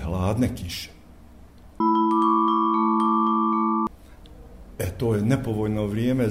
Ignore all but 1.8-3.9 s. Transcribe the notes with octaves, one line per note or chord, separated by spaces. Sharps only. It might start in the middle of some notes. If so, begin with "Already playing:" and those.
Already playing: A3 E4 B5
E4
D6
E4 C#6
E4
A3
E4 D6
E4
A3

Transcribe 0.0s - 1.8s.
hladne kiše.